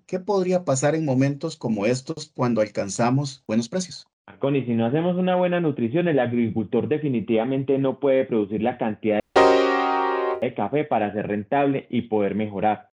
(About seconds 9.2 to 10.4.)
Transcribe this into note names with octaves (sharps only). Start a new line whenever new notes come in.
C#4 F#4 G4 A#4 C5 D#5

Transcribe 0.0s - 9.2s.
¿Qué podría pasar en momentos como estos cuando alcanzamos buenos precios? Connie, si no hacemos una buena nutrición, el agricultor definitivamente no puede producir la cantidad